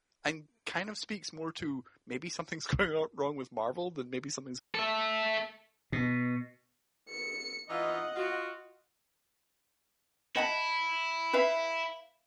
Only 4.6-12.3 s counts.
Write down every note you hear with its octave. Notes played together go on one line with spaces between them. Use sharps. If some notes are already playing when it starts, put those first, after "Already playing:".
A4 E5
B2
C#7
E3 D#4 F4 D#5 F#5
F4 F#4
E4 D#5 F#5 A5
B4 E5 F5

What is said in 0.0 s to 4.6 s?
and kind of speaks more to maybe something's going wrong with Marvel than maybe something's